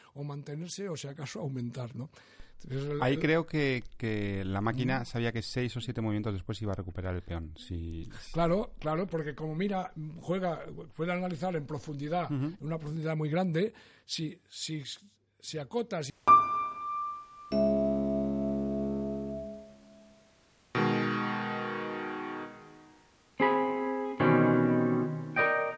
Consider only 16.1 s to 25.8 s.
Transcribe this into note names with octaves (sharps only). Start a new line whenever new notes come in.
D6
C#2 E5
B2 D#3 G#3
C4 G#4 B5
B2 D#3 E3 G3 C4 C#4
A#4 B4 D5 D#5 G5